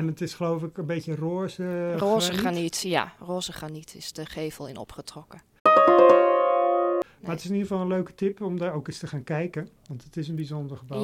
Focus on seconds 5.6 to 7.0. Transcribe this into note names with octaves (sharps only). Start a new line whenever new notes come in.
D#5
C#5
F4
C5
C#5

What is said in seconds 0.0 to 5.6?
En het is geloof ik een beetje roze roze graniet. graniet, ja. Roze graniet is de gevel in opgetrokken.